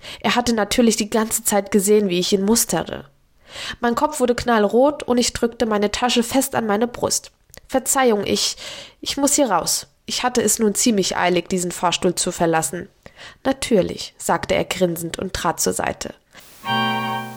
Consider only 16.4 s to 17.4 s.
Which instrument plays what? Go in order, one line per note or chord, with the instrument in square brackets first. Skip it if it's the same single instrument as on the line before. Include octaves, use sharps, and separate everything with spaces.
[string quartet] B2 A3 C#5 G5 A#5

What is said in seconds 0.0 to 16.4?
Er hatte natürlich die ganze Zeit gesehen, wie ich ihn musterte. Mein Kopf wurde knallrot und ich drückte meine Tasche fest an meine Brust. Verzeihung, ich, ich muss hier raus. Ich hatte es nun ziemlich eilig, diesen Fahrstuhl zu verlassen. Natürlich, sagte er grinsend und trat zur Seite.